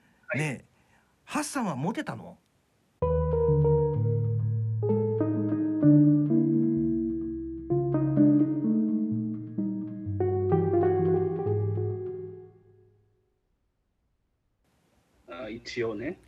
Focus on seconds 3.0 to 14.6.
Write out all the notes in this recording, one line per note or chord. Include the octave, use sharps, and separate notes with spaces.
D#2 B4
A#4
D3
A#4
A2
A2
G#4
G#3 A4
D#4
G#3
D#4
D3 D4
A#3 E4
C2
C2
C#3 F4
D#4
G#3 D4
D#4
A3
A#2
G3 D#4
G2
F#4
E3 G4
F4
F#4
E3
F#4
G4
G4
G#2 G#4
F#4